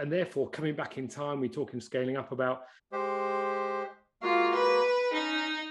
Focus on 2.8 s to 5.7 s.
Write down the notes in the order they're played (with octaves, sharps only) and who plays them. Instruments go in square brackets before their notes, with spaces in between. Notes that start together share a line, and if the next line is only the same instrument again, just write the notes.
[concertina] G#3 G4 C5
[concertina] G#3 A#3 F#4 [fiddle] F4
[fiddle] B4
[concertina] C#4 [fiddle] D#4